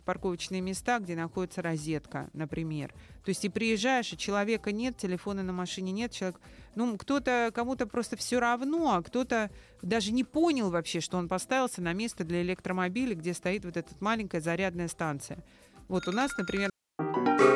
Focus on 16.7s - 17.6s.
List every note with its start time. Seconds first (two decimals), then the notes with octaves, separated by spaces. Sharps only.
16.99 D#3 G4
17.14 B2 F#3 B5
17.26 D4 A#4 G5
17.39 C3 G#3 G4 G#4 A#4 C5